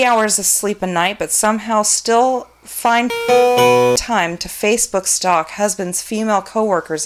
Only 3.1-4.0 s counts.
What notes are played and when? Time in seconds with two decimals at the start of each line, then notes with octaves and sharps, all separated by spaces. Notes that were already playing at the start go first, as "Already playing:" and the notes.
Already playing: A#4
3.29 B3
3.57 B2 B4